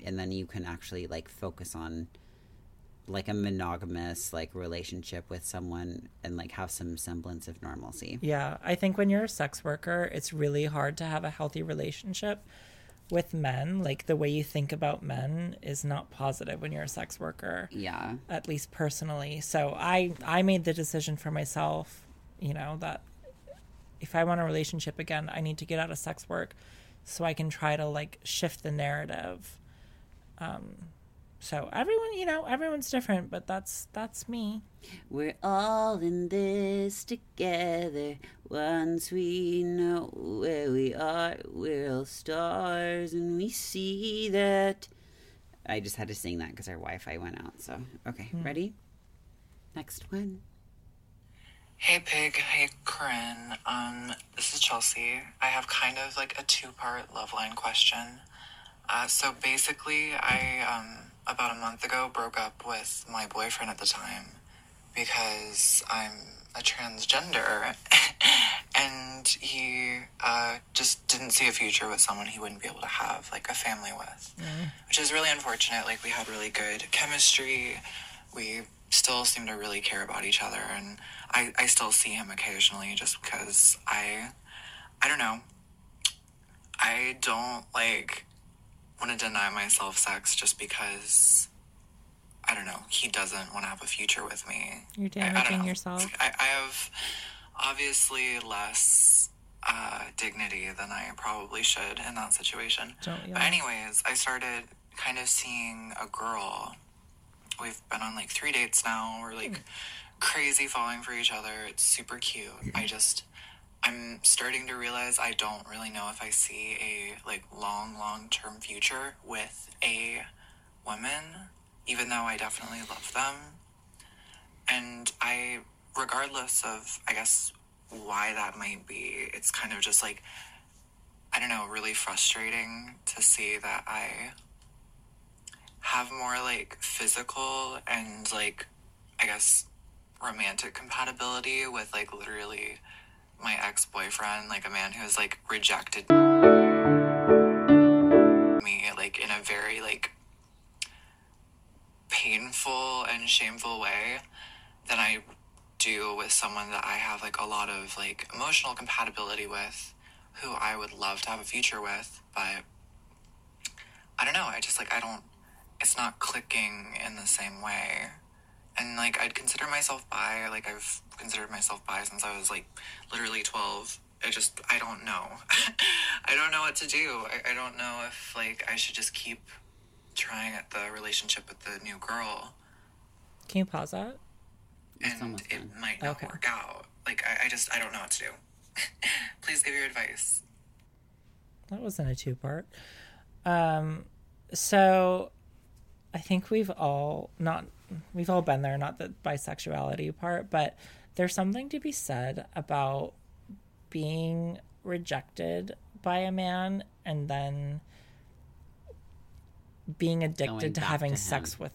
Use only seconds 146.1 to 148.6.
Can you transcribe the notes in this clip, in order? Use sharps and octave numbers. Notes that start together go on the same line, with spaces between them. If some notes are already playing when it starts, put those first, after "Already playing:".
Already playing: D3 E4
A3 F#4 A4 D5
D3
A3 F#4 A4 D5
D3 D4
D4
A3 E4 F#4 A4 D5